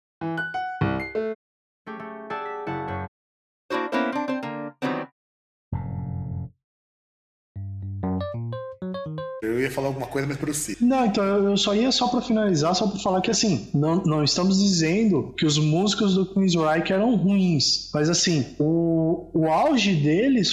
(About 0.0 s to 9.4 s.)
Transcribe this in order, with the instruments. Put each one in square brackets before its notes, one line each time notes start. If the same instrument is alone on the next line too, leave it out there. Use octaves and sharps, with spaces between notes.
[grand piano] E3
F#6
F#5
C2
C7
A3
[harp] A3 C#4 G4 G#4
A3
G4 G#4 D5 F#5 A5 E6
B6
F#1 E4 F#5 A5
F#2 B4 C#5
[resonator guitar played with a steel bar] A#3 D4 E4 F#4 C5
A#3 B3 C#4 E4 A#4 C5
C4 D4
C4 C5
D3 A#3
D#3 E3 F#3 G3 B3 C4
[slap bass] F1 F#2 A2
[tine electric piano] G2
G2
F#2
D5
A#2
C5
F#3
C#5
D#3
C5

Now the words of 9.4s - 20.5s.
Eu ia falar alguma coisa, mas prossiga. Não, então eu só ia só pra finalizar, só pra falar que assim, não, não estamos dizendo que os músicos do Queensryche eram ruins, mas assim, o, o auge deles